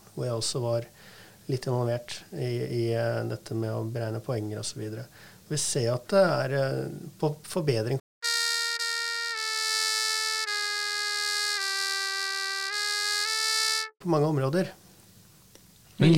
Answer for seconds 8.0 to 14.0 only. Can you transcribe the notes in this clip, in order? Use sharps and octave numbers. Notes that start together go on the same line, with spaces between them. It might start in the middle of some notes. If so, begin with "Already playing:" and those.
A#4
A#4
A4
G#4
G4
G#4
A4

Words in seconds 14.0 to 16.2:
på mange områder. Men